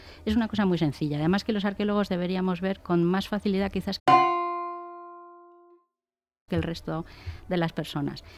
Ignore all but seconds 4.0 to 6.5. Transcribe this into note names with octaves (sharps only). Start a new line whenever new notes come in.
F4 F#5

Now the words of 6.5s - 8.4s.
que el resto de las personas.